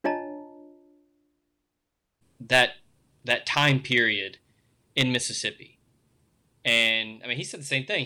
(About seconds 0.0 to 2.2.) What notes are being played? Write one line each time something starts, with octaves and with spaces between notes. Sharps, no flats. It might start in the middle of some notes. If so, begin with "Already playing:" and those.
D4 F4 C#5 D#5 A5 A#5